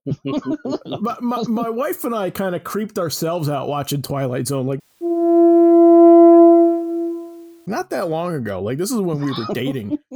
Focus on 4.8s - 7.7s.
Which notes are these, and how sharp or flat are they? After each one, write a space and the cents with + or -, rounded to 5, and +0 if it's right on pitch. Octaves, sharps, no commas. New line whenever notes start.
E4 +45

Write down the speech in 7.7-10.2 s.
not that long ago. Like this is when we were dating.